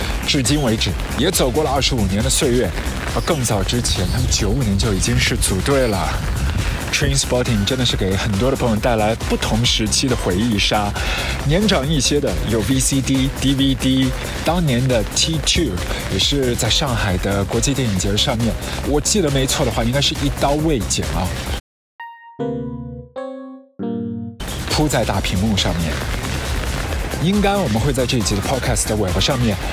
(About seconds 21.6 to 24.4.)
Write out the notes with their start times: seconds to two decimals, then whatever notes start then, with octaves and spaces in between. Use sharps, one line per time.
22.00 A#5
22.39 D2 C3 A#3 B4
23.16 C4 C#5
23.79 G2 A#2 A#3